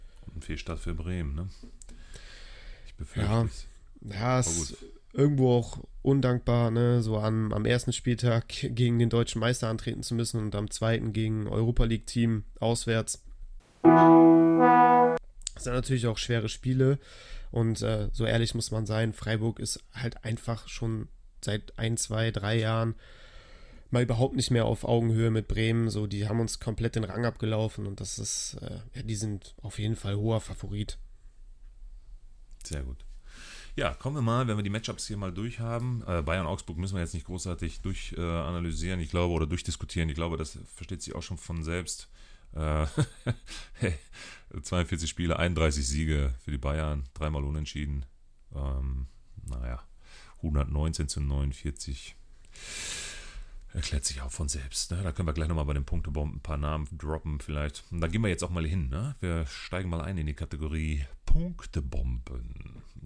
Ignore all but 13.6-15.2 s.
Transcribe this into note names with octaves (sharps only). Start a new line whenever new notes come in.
E3 B3
B3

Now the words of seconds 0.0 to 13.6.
Und viel Stadt für Bremen, ne? Ich befürchte ja. es. Ja, es ist irgendwo auch undankbar, ne, so am, am ersten Spieltag gegen den deutschen Meister antreten zu müssen und am zweiten gegen Europa League-Team auswärts.